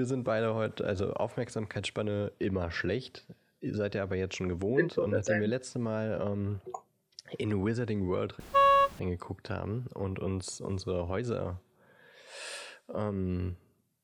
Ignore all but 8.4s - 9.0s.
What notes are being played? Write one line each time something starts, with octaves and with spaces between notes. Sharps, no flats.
C#5